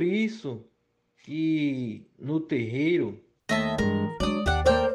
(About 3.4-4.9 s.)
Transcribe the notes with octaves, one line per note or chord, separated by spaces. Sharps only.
D#2 D#3 A3 D#5 E5 A5
G2 E3 G#3 A#4
F#3 G#3 A#3 D4 D5 D#6
D#2 D4 G4 D5 F#5
A#3 A4 A#4 C5 D5 G5